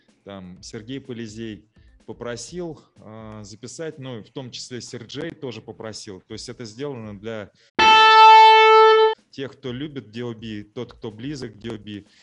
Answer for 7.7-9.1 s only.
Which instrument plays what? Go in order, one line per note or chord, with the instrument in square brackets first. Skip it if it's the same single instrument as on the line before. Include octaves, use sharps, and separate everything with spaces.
[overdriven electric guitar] A4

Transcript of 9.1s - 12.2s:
тех, кто любит DOB, тот, кто близок к DOB.